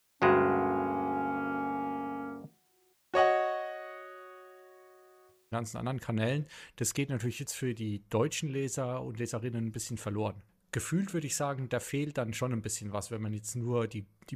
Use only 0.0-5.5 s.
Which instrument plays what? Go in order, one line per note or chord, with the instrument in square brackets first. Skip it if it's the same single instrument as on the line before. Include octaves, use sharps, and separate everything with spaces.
[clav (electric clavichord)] D2 G2 G#3 [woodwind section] A#3 C#4 [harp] F#4
[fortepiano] F#4 C#5 D#5 F#5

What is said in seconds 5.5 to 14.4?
ganzen anderen Kanälen, das geht natürlich jetzt für die deutschen Leser und Leserinnen ein bisschen verloren gefühlt würde ich sagen, da fehlt dann schon ein bisschen was, wenn man jetzt nur die, die